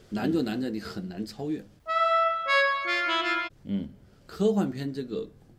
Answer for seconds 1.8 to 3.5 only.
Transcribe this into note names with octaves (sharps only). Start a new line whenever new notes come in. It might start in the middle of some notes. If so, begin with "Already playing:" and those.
E5
C#5
F4
E4
F4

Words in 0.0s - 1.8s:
难就难在你很难超越。